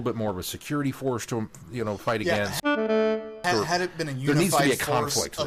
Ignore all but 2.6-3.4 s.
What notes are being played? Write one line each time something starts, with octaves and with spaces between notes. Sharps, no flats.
D4
A3
A3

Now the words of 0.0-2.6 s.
bit more of a security force to, you know, fight Yeah, against.